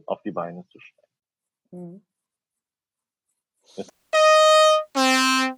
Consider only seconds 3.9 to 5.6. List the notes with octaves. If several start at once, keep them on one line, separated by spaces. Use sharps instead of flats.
D#5
C4